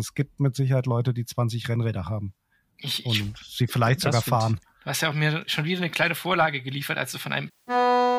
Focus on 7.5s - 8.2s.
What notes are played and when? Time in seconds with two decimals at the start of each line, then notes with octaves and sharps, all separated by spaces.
7.69 B3